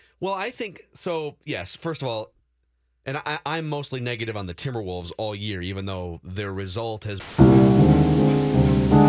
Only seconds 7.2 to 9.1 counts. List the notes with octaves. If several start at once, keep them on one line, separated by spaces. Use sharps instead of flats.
C2 A#2 G3
D#2 D3 G#3 C4
D3 G#3 C4 F4
D2 C3 G3
D3 G#3 D4